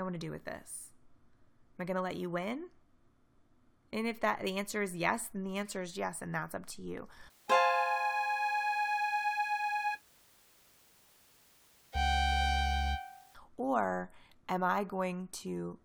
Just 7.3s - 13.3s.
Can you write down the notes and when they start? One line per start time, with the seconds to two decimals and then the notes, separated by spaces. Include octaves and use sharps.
7.49 C5 F5 G#5 A5
11.95 C#2 F#5 G5